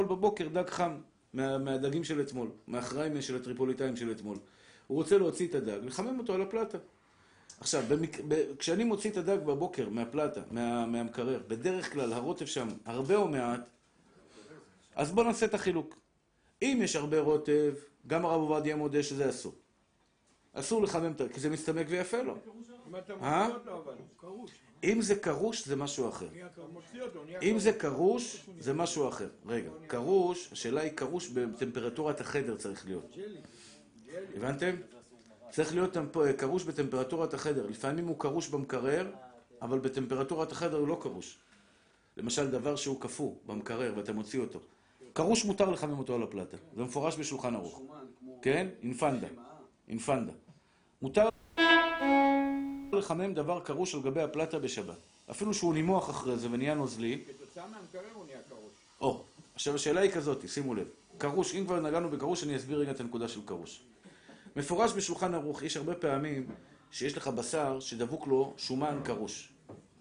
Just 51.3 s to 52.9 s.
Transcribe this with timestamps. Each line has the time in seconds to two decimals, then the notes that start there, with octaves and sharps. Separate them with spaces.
51.58 E4
52.01 C#4